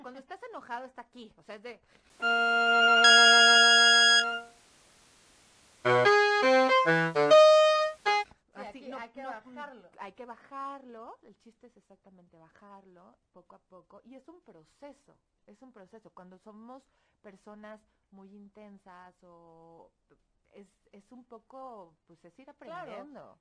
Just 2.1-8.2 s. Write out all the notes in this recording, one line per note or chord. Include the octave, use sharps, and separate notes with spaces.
A#3 F6
G#6
B2
G#4
C4
C5
E3
D3
D#5
G#4